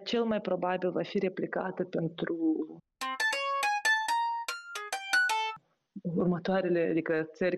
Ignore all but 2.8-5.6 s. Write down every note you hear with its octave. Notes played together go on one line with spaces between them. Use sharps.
C4
A5
C#5
G#5
A5
A#5
F6
G#4
G5
F#6
A4